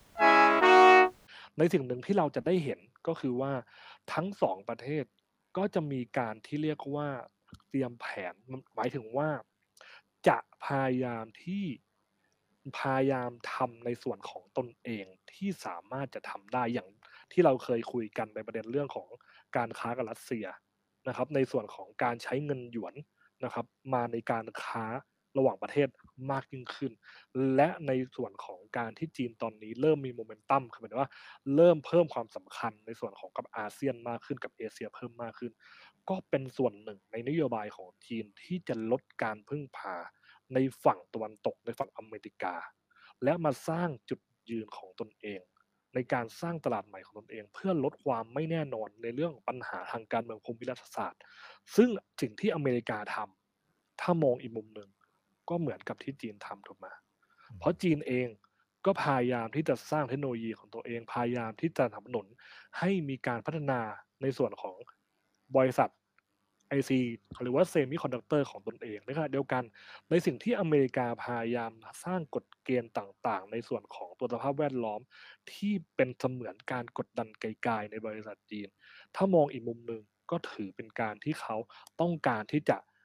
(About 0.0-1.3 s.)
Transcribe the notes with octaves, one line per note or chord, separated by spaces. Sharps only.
G#3 C#4 E4 E5 G#5
A#3 D#4 F#4